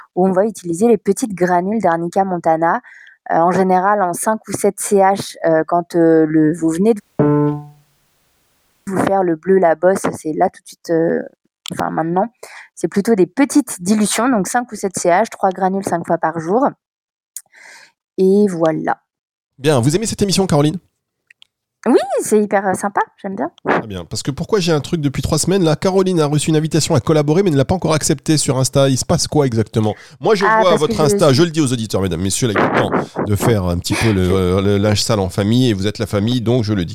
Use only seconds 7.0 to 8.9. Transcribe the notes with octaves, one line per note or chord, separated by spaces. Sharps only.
D3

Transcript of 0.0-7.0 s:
où on va utiliser les petites granules d'arnica montana. Euh, en général, en 5 ou 7 CH, euh, quand euh, le, vous venez de